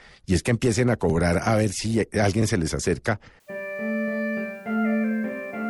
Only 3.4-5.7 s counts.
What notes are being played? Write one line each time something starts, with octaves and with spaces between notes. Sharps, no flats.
G3 D5
A3
A3
G3
A3 F5
D5
C5
G3 C4 D5
A3 D4 F5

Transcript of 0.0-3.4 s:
Y es que empiecen a cobrar a ver si alguien se les acerca